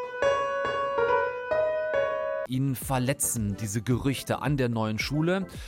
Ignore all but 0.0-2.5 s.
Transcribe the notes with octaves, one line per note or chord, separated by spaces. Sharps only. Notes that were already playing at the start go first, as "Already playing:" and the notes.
Already playing: B4
C#5
C#5
A#4
B4
D#5
C#5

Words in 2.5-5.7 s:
Ihn verletzen diese Gerüchte an der neuen Schule